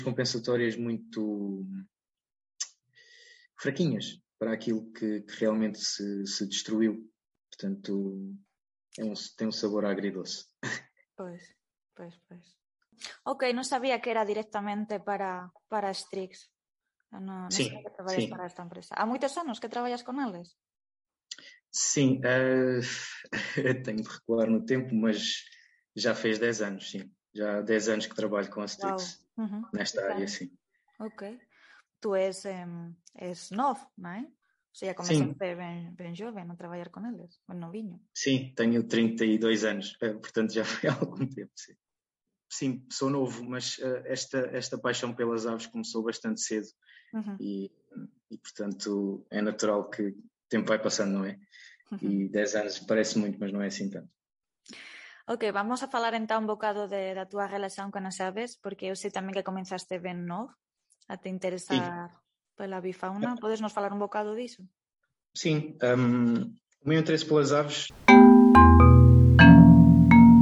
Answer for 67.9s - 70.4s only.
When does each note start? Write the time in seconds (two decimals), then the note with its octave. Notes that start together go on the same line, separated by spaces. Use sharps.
68.08 A3 B3 G4 G5
68.55 E2 C6
68.80 B2
69.39 E3 F3 A#3 C#4
70.11 A#3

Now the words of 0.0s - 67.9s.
compensatórias muito fraquinhas para aquilo que, que realmente se, se, destruiu. Portanto, é um, tem um sabor agridoce. Pois, pois, pois. Ok, não sabia que era diretamente para, para Strix. Não, não sim, que trabalhas sim. para esta empresa. Há muitos anos que trabalhas com eles? Sim, uh, tenho de recuar no tempo, mas já fez 10 anos, sim. Já há 10 anos que trabalho com a Strix uhum. nesta área, sim. Ok. Tu és, um, és novo, não é? Ou seja, começaste bem, bem jovem a trabalhar com eles, bem novinho. Sim, tenho 32 anos, eh, portanto já foi há algum tempo, sim. Sim, sou novo, mas uh, esta, esta paixão pelas aves começou bastante cedo uhum. e, e, portanto, é natural que, tempo vai passando, não é? Uhum. E 10 anos parece muito, mas não é assim tanto. Ok, vamos a falar então um bocado de, da tua relação com as aves, porque eu sei também que começaste bem novo a te interessar Sim. pela bifauna. Podes nos falar um bocado disso? Sim, um, o meu interesse pelas aves